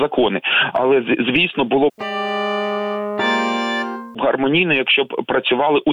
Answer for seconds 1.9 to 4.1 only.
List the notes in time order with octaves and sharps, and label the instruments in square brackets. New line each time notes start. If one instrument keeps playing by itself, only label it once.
[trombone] G#3 [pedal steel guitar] G4 [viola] D5
[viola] A#3 C5 [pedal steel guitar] F4 G4 A#5 [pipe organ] D5 A6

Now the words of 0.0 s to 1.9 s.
закони. Але звісно, було